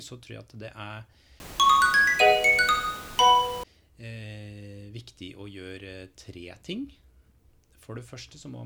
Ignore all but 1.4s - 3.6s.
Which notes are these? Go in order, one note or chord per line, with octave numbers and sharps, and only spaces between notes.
C#6
D#6
F#6
G#6
B6
G#4 B4 D#5 F#5 D#7
C#7
F#6
D#6
B4 F#5 B5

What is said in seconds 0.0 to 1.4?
så tror jeg at det er